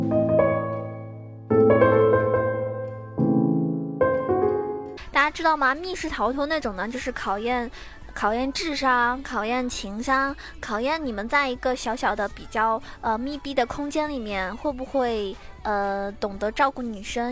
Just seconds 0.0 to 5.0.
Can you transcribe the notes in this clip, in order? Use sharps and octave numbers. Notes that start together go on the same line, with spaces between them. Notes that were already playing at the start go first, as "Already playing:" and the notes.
Already playing: A2 E3 C4
D#5
D#5
C#5
A2 G#3 C4 A4
C#5
C5
A4
C5
C5
C#3 E3 A3 C4
C5
F#4
G#4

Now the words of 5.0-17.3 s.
大家知道吗？密室逃脱那种呢，就是考验。考验智商，考验情商，考验你们在一个小小的、比较呃密闭的空间里面，会不会呃懂得照顾女生？